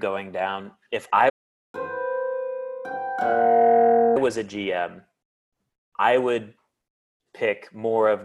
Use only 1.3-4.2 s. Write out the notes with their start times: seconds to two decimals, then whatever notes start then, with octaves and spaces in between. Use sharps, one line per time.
1.74 B4 C5
2.85 G5
3.18 A#2 F#5